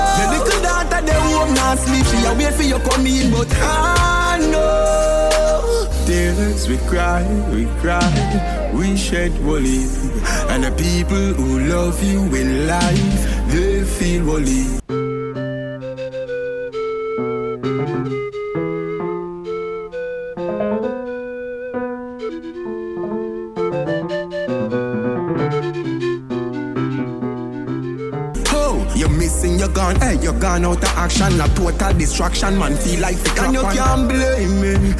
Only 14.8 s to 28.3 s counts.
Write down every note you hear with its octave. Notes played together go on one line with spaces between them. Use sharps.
C3 A4
C3 D5
C5
C5
C5
B4
A4
B2
C3 G#4
D3
F4
C3
A4
G#4
G#4
E3
F3
A4
B4
F3 C5
G#3
G#3
A3
B3 C5
B4
B3
A4
E4
E4
F4
A3
F3
G#3
A3
F3 A4
D3 C5
E3 D5
F3
D5
D5
B2 C5
A2
B2 B4
A2
B2
F3
E3
C3
D3 A4
A4
F4
F4
C3 E4
F4
B2 F4
D4
C3 E4
D4
B2
E4
B2 G#4
E4
D4
C3 E4
F4
A4
D3 G#4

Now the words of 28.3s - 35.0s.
Oh, you're missing, you're gone, hey, you're gone out of action, a total distraction, man. Feel like the And you can't blame me.